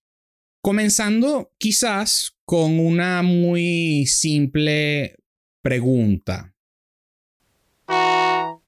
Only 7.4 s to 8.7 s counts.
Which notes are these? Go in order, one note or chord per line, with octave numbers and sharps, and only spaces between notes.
E3 F#4 A#5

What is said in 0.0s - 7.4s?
comenzando quizás con una muy simple pregunta